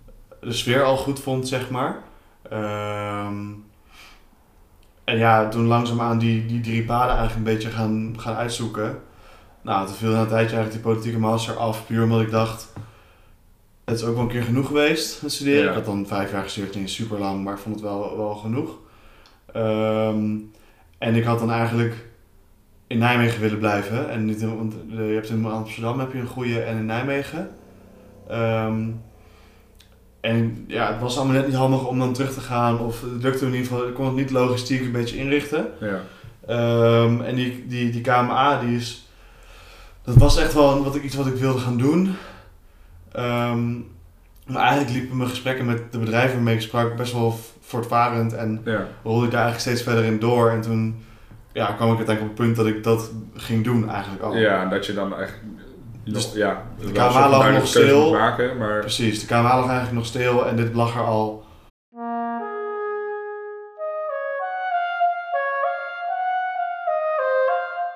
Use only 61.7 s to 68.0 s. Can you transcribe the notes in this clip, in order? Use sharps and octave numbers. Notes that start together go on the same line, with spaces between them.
A#3
G#4
D#5
C#5
F#5
F5
F5
C#5
F5
F#5
F5
D#5
C5
F5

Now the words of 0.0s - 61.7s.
de sfeer al goed vond, zeg maar. Ehm, en ja, toen langzaamaan die, die drie paden eigenlijk een beetje gaan, gaan uitzoeken. Nou, toen viel na een tijdje eigenlijk die politieke master af, puur omdat ik dacht, het is ook wel een keer genoeg geweest met studeren. Ja. Ik had dan vijf jaar gestudeerd, niet super lang, maar ik vond het wel, wel genoeg. Ehm, en ik had dan eigenlijk in Nijmegen willen blijven. En niet, want eh, je hebt in Amsterdam heb je een goede en in Nijmegen. Ehm, en ja, het was allemaal net niet handig om dan terug te gaan. Of het lukte in ieder geval, ik kon het niet logistiek een beetje inrichten. Ja. Ehm, en die, die, die KMA, die is... Dat was echt wel wat ik, iets wat ik wilde gaan doen. Ehm, maar eigenlijk liepen mijn gesprekken met de bedrijven waarmee ik sprak best wel voortvarend. En Ja. rolde ik daar eigenlijk steeds verder in door. En toen ja, kwam ik uiteindelijk op het punt dat ik dat ging doen eigenlijk al. ja, en dat je dan eigenlijk... Dus ja, de KMA lag nog stil. maken, maar... Precies, de KMA lag eigenlijk nog stil en dit lag er al.